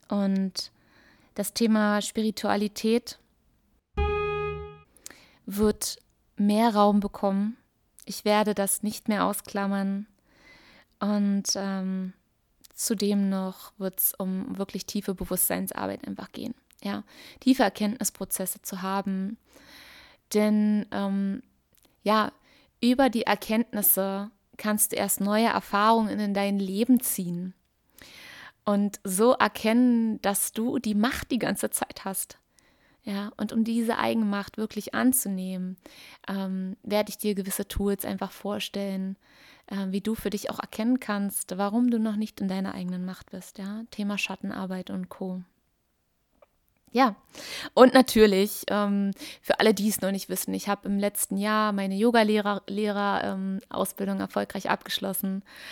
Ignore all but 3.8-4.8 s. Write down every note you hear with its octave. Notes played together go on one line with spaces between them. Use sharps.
D#2 G#4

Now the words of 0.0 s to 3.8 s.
Und das Thema Spiritualität